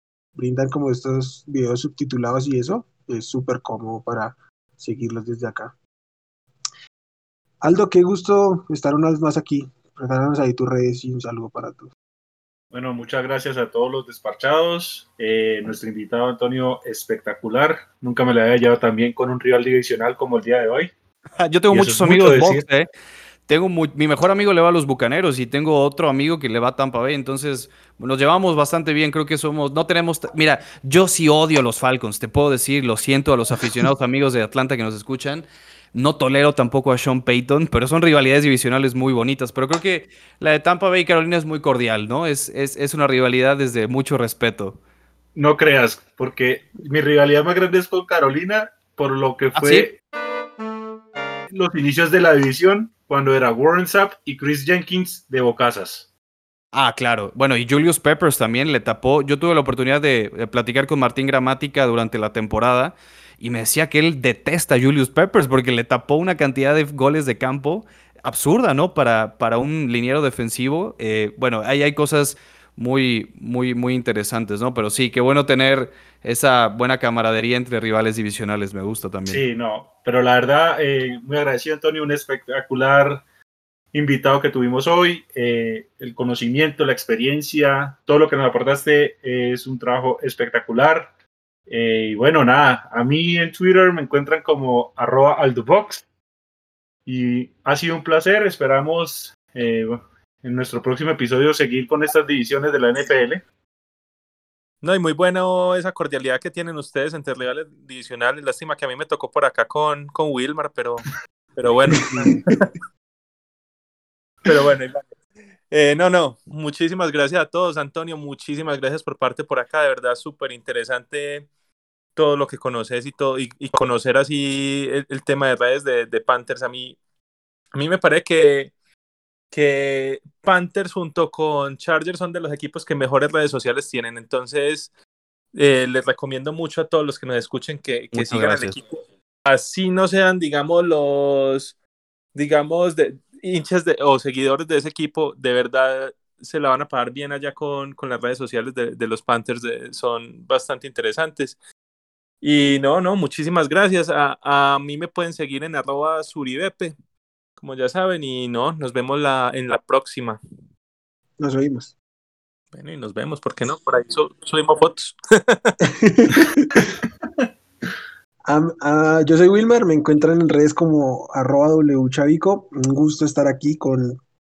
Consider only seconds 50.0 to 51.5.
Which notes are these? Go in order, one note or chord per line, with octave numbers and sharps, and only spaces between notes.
A#3 C#4 D4 B4
A3
C#3 G#3 D4 A#4 D5 F5